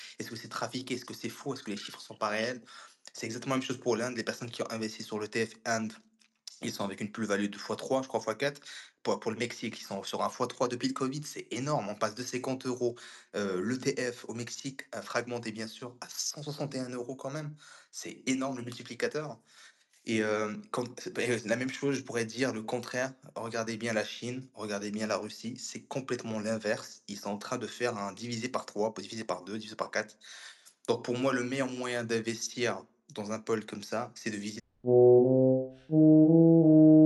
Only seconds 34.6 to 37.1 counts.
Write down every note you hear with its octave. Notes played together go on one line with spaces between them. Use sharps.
B2
C3
D#3
E3
D#3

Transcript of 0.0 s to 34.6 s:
Est-ce que c'est trafiqué, est-ce que c'est faux, est-ce que les chiffres sont pas réels? C'est exactement la même chose pour l'Inde. Les personnes qui ont investi sur le TF Inde, ils sont avec une plus-value de x3, je crois x4. Pour, pour le Mexique, ils sont sur un x3 depuis le Covid, c'est énorme. On passe de 50 euros euh, l'ETF au Mexique, à fragmenté bien sûr, à 161 euros quand même. C'est énorme le multiplicateur. Et euh, la même chose, je pourrais dire le contraire. Regardez bien la Chine, regardez bien la Russie, c'est complètement l'inverse. Ils sont en train de faire un divisé par 3, divisé par 2, divisé par 4. Donc pour moi, le meilleur moyen d'investir dans un pôle comme ça, c'est de viser